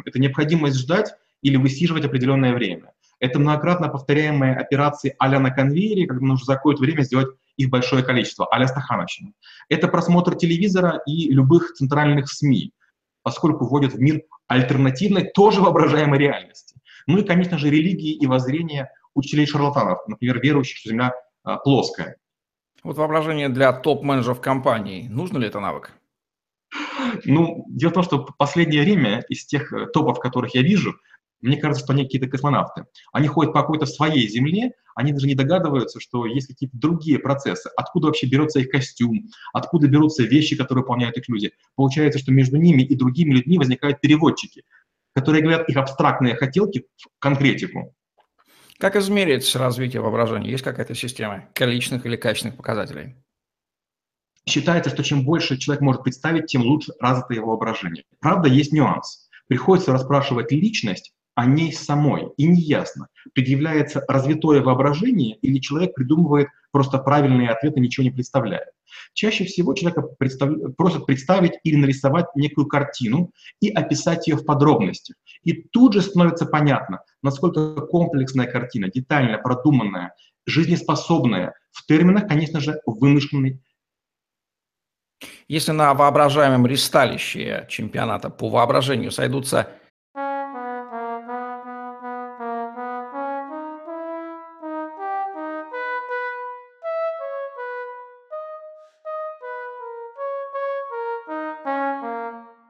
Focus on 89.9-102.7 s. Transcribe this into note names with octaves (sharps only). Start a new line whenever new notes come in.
C#4
B3
A#3
B3
B3
B3
A#3
B3
C#4
D#4
E4
D#4
G4
D#4
B4
B4
E5
C#5
B4
D#5
D#5
B4
A#4
C#5
C#5
A#4
D#4
C#4
A#3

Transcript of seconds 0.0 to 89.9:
Это необходимость ждать или высиживать определенное время. Это многократно повторяемые операции а на конвейере, когда нужно за какое-то время сделать их большое количество, а-ля стахановщина. Это просмотр телевизора и любых центральных СМИ, поскольку вводят в мир альтернативной, тоже воображаемой реальности. Ну и, конечно же, религии и воззрения учителей-шарлатанов, например, верующих, что Земля а, плоская. Вот воображение для топ-менеджеров компаний. Нужно ли это навык? Ну, дело в том, что в последнее время из тех э, топов, которых я вижу, мне кажется, что они какие-то космонавты. Они ходят по какой-то своей Земле, они даже не догадываются, что есть какие-то другие процессы. Откуда вообще берется их костюм, откуда берутся вещи, которые выполняют их люди. Получается, что между ними и другими людьми возникают переводчики, которые говорят их абстрактные хотелки в конкретику. Как измерить развитие воображения? Есть какая-то система количественных или качественных показателей? Считается, что чем больше человек может представить, тем лучше развито его воображение. Правда, есть нюанс. приходится расспрашивать личность о ней самой, и неясно, предъявляется развитое воображение или человек придумывает просто правильные ответы, ничего не представляя. Чаще всего человека представ... просят представить или нарисовать некую картину и описать ее в подробностях. И тут же становится понятно, насколько комплексная картина, детально продуманная, жизнеспособная, в терминах, конечно же, вымышленной если на воображаемом ристалище чемпионата по воображению сойдутся